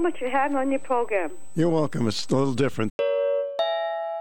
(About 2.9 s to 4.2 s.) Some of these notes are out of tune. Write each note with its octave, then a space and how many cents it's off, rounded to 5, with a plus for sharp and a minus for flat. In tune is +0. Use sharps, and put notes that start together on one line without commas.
A#4 +5 C#5 +30
E5 +15 G#5 +5